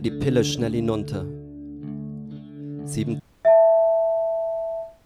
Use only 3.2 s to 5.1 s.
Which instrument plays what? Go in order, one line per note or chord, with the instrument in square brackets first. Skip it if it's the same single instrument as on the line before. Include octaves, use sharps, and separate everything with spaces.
[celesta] E5 A5